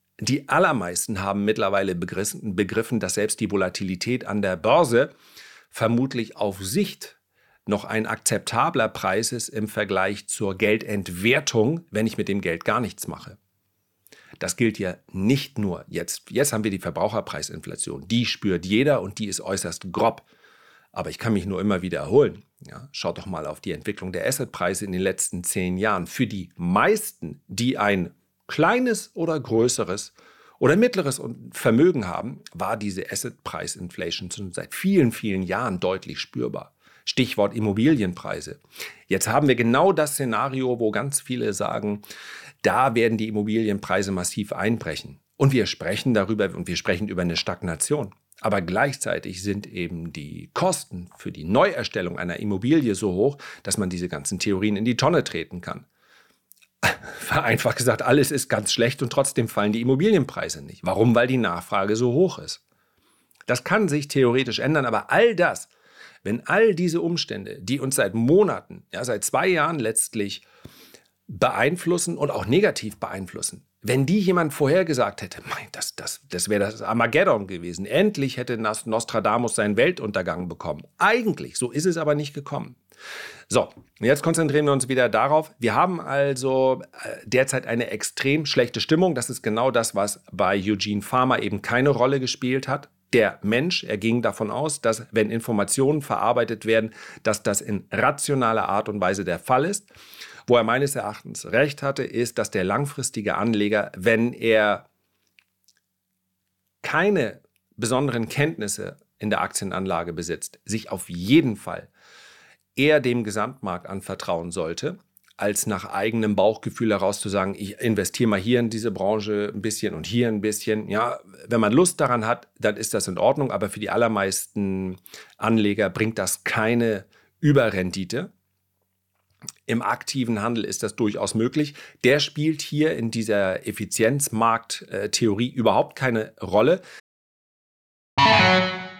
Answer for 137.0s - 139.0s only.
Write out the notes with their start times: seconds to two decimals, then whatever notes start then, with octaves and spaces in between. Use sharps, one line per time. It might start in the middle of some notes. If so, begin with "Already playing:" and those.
138.18 C#3
138.25 A3
138.32 G#2
138.39 F#3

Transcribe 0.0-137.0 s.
die allermeisten haben mittlerweile begriffen, dass selbst die Volatilität an der Börse vermutlich auf Sicht noch ein akzeptabler Preis ist im Vergleich zur Geldentwertung, wenn ich mit dem Geld gar nichts mache. Das gilt ja nicht nur jetzt. Jetzt haben wir die Verbraucherpreisinflation. Die spürt jeder und die ist äußerst grob. Aber ich kann mich nur immer wieder erholen. Ja, schaut doch mal auf die Entwicklung der Assetpreise in den letzten zehn Jahren. Für die meisten, die ein kleines oder größeres oder mittleres Vermögen haben, war diese Assetpreisinflation schon seit vielen, vielen Jahren deutlich spürbar. Stichwort Immobilienpreise. Jetzt haben wir genau das Szenario, wo ganz viele sagen, da werden die Immobilienpreise massiv einbrechen. Und wir sprechen darüber und wir sprechen über eine Stagnation. Aber gleichzeitig sind eben die Kosten für die Neuerstellung einer Immobilie so hoch, dass man diese ganzen Theorien in die Tonne treten kann. Vereinfacht gesagt, alles ist ganz schlecht und trotzdem fallen die Immobilienpreise nicht. Warum? Weil die Nachfrage so hoch ist. Das kann sich theoretisch ändern, aber all das wenn all diese Umstände, die uns seit Monaten, ja, seit zwei Jahren letztlich beeinflussen und auch negativ beeinflussen, wenn die jemand vorhergesagt hätte, mein, das, das, das wäre das Armageddon gewesen. Endlich hätte Nostradamus seinen Weltuntergang bekommen. Eigentlich, so ist es aber nicht gekommen. So, jetzt konzentrieren wir uns wieder darauf. Wir haben also äh, derzeit eine extrem schlechte Stimmung. Das ist genau das, was bei Eugene Farmer eben keine Rolle gespielt hat der Mensch, er ging davon aus, dass wenn Informationen verarbeitet werden, dass das in rationaler Art und Weise der Fall ist. Wo er meines Erachtens recht hatte, ist, dass der langfristige Anleger, wenn er keine besonderen Kenntnisse in der Aktienanlage besitzt, sich auf jeden Fall eher dem Gesamtmarkt anvertrauen sollte als nach eigenem Bauchgefühl heraus zu sagen, ich investiere mal hier in diese Branche ein bisschen und hier ein bisschen. Ja, wenn man Lust daran hat, dann ist das in Ordnung, aber für die allermeisten Anleger bringt das keine Überrendite. Im aktiven Handel ist das durchaus möglich. Der spielt hier in dieser Effizienzmarkttheorie überhaupt keine Rolle.